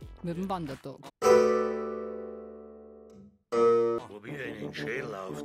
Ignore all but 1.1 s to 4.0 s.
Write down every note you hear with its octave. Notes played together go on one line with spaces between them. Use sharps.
D2 F#4 G4 A4 B4 D#6
A#2